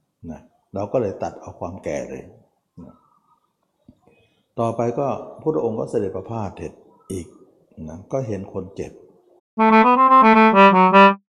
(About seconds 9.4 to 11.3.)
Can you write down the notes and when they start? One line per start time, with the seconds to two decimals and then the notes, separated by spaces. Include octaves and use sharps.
9.59 A3
9.71 A3
9.84 B3
9.96 C4
10.09 C4
10.23 A3
10.35 A3
10.54 G3
10.73 F#3
10.92 G3